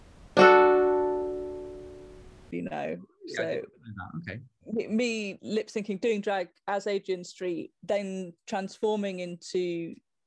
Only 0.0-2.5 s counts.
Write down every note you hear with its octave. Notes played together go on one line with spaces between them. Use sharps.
D4 F#4 A4